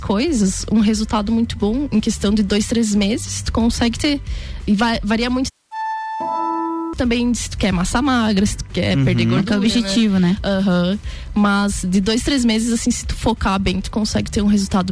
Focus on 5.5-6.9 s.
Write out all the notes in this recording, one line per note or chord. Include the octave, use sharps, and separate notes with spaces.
A5
E4